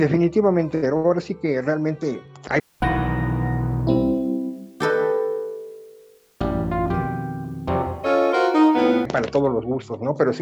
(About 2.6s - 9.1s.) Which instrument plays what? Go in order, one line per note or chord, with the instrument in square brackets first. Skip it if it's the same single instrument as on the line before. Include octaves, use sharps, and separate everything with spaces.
[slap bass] B1 D#3 E3 [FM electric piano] F#5 A#6
[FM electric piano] G3 C4 E4
[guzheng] G4 A4 B4 D#5
[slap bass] A1 F#2 [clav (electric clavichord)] G3
[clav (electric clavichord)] F4
[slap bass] F2 B2 D#3 [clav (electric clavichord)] G4
[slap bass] F2 [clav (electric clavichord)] C3 F#3 G3
[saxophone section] C#4 F4 A4 C#5 D#5
F4 F#4 A#4 C5
D#4
F2 A2 B3